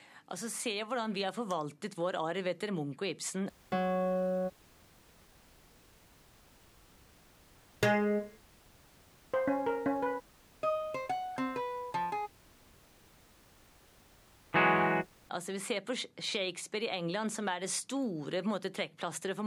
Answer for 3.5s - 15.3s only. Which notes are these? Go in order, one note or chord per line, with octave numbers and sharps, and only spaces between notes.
F#3
G#3
C5
C#4
A#4
C#4
B4
D#5
C5
F#5
C4
B4
F3
G#4
E3 F#3 G#3 F#4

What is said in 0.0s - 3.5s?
Altså, Se hvordan vi har forvaltet vår arv etter Munch og Ibsen.